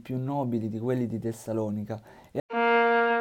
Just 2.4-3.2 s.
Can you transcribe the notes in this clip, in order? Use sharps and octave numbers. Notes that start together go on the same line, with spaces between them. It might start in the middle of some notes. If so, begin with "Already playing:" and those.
A#3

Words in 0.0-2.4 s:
più nobili di quelli di Tessalonica e